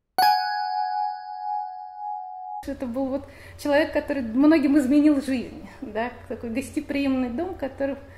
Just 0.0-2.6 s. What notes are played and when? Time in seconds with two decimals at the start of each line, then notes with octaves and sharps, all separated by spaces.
0.18 F#5 G#5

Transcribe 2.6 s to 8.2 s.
что это был вот человек, который многим изменил жизнь, да, такой гостеприимный дом, который